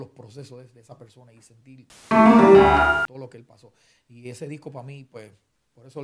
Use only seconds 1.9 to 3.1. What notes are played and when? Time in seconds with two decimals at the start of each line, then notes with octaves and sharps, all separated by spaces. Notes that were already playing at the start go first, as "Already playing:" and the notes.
2.11 A3
2.26 A#3
2.38 G3
2.55 D2
2.77 F6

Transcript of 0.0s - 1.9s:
los procesos de, esa persona y sentir